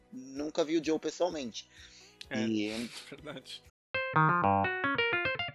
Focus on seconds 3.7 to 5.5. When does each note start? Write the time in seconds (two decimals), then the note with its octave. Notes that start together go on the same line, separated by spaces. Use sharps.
3.94 C5
4.16 D#3
4.29 F3
4.44 G2
4.64 F#4
4.84 C#4
4.98 A#4
5.13 F4
5.25 C5
5.39 F5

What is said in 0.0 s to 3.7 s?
nunca vi o Joe pessoalmente. É, e verdade.